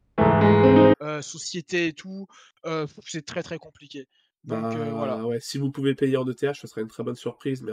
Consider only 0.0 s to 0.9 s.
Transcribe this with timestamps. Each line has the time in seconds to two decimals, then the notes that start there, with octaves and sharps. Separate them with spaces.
0.18 E3 A3
0.21 G#2
0.41 G#3
0.63 C4
0.76 D#4